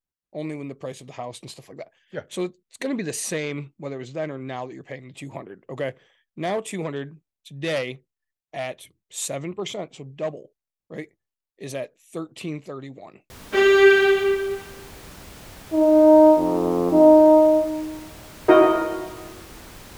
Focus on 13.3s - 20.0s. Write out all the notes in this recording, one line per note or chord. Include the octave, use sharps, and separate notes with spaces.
G4
D#4
F2
D#4
D#4 E4 F#4 A#4 D#5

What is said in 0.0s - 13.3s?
only when the price of the house and stuff like that. Yeah. So it's going to be the same whether it was then or now that you're paying the two hundred. Okay, now two hundred today at seven percent, so double, right? Is at thirteen thirty one.